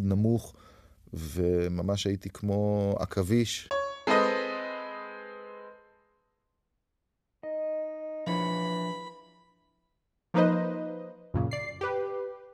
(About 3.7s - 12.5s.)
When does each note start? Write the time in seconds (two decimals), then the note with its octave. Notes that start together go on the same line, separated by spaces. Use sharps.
3.71 C#5
4.07 G#3 C4 A4 B4 D#5
7.43 D#4 D#5
8.27 E3 F3 D4 C#5 B5
10.34 F3 A#3 D#4 B4 C5 D#5
11.34 F#2 A#2 C#3
11.51 D5 C7
11.81 G4 B4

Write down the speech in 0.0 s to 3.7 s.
נמוך, וממש הייתי כמו עכביש